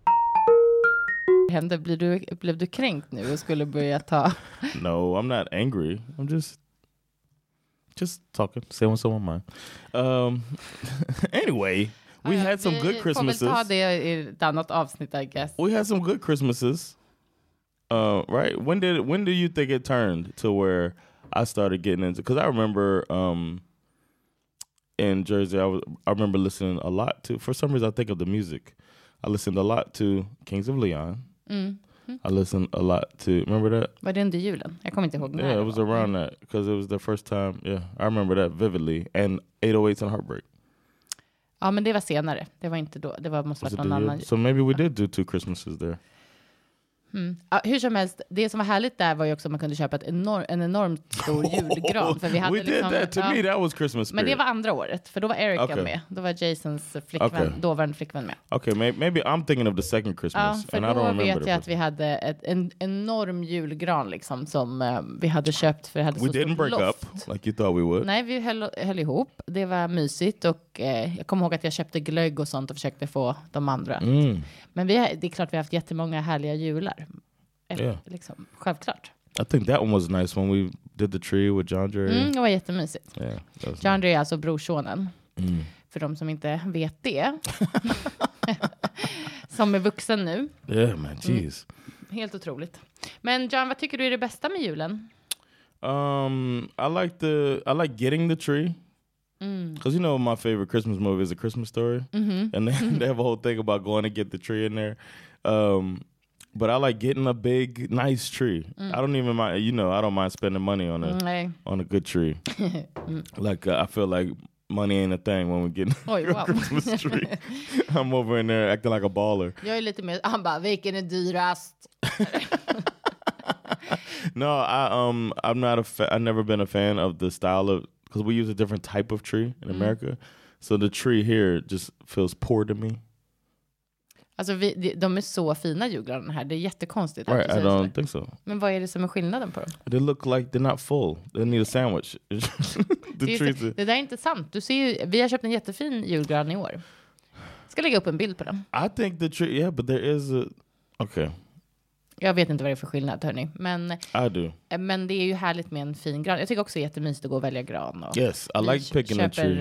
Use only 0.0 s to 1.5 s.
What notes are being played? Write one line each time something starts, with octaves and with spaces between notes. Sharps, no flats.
A#5
A5
A#4
F6
A#6
F#4